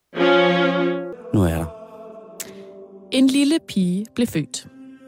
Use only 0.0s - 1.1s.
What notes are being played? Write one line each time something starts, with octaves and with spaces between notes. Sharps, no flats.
F3 C#4